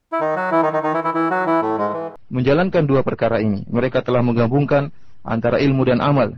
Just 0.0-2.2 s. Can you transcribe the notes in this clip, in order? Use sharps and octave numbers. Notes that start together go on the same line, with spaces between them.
E4
D#3 D#4
F#3 F#4
E3 E4
D#3 D#4
D#3 D#4
D#3 D#4
E3 E4
E3 E4
E3 E4
F#3 F#4
E3 E4
A2 A3
G#2 G#3
E3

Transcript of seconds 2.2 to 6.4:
menjalankan dua perkara ini. Mereka telah menggabungkan antara ilmu dan amal.